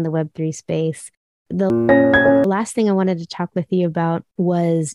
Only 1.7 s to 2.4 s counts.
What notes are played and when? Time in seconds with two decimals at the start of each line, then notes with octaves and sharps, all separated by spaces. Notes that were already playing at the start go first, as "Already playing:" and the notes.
Already playing: A#2
1.89 C#4 A#6
2.14 G#6
2.25 C#4